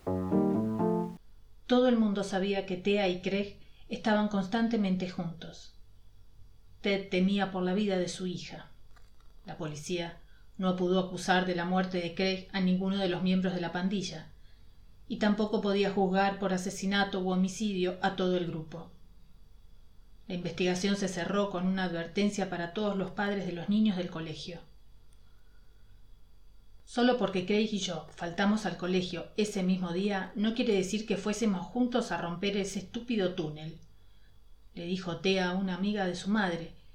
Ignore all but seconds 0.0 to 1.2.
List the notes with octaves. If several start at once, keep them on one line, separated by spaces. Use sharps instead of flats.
F#2
D#3 G3 A#3
A2
F3 A3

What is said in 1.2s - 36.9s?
Todo el mundo sabía que Thea y Craig estaban constantemente juntos. Ted temía por la vida de su hija. La policía no pudo acusar de la muerte de Craig a ninguno de los miembros de la pandilla, y tampoco podía juzgar por asesinato u homicidio a todo el grupo. La investigación se cerró con una advertencia para todos los padres de los niños del colegio. Solo porque Craig y yo faltamos al colegio ese mismo día no quiere decir que fuésemos juntos a romper ese estúpido túnel, le dijo Tea a una amiga de su madre,